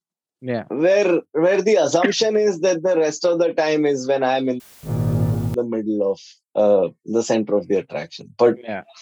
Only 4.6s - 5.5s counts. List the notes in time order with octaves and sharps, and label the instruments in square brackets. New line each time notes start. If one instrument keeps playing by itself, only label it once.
[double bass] G#1 A#2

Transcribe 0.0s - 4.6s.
Yeah. where where the assumption is that the rest of the time is when I'm in